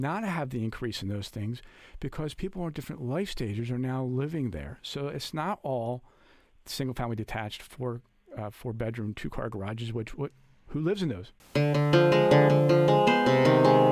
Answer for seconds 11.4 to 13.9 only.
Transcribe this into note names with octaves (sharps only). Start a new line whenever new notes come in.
D3
D3
F3
G#3
D3
D3
F3
G#3
B3 C5
C3
D#3
G#3